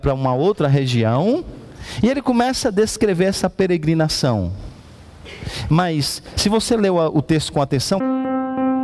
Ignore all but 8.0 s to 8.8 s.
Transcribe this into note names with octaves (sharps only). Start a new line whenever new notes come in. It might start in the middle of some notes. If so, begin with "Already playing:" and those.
Already playing: C4
C4
C4